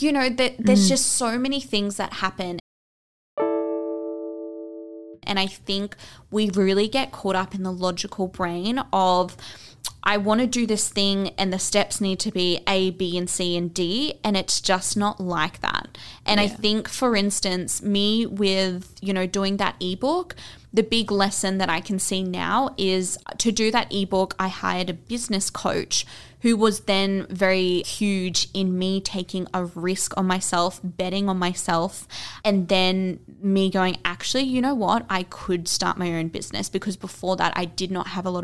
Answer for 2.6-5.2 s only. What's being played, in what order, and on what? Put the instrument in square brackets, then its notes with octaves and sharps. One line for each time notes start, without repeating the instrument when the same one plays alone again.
[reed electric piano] E4 A4 D5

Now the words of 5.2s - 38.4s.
And i think we really get caught up in the logical brain of I want to do this thing and the steps need to be A, B, and C and D. And it's just not like that. And I think, for instance, me with, you know, doing that ebook, the big lesson that I can see now is to do that ebook, I hired a business coach who was then very huge in me taking a risk on myself, betting on myself, and then me going, actually, you know what? I could start my own business because before that I did not have a lot